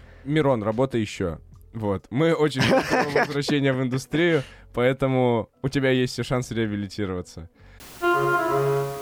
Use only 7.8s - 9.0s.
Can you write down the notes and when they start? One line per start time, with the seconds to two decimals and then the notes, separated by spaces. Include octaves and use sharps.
8.03 F4
8.14 C#3
8.26 F4
8.37 E4
8.49 C#3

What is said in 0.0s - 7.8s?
Мирон, работа еще. Вот. Мы очень ждем возвращения в индустрию, поэтому у тебя есть все шансы реабилитироваться.